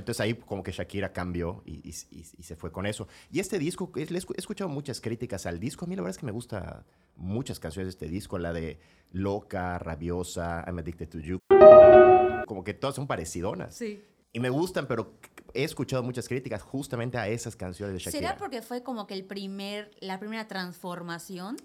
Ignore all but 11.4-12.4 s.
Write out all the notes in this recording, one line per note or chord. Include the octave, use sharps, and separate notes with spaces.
G4
D#5
D#5
F#4
F#4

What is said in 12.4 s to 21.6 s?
Como que todas son parecidonas. Sí. Y me gustan, pero he escuchado muchas críticas justamente a esas canciones de Shakira. ¿Será porque fue como que el primer, la primera transformación?